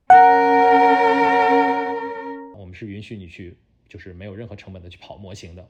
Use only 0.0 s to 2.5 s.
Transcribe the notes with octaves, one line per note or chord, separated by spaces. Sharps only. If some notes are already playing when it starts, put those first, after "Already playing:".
C#4 A#4 F#5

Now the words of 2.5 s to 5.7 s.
我们是允许你去，就是没有任何成本的去跑模型的。